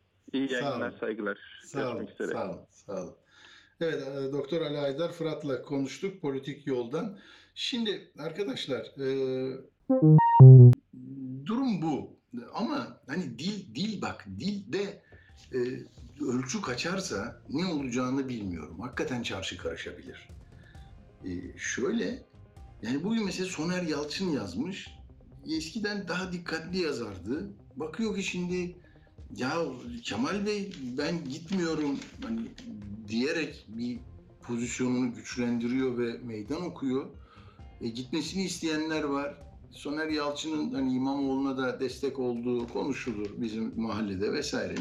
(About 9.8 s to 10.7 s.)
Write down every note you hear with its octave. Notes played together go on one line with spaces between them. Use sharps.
C4
D#3
A#5
C3
B2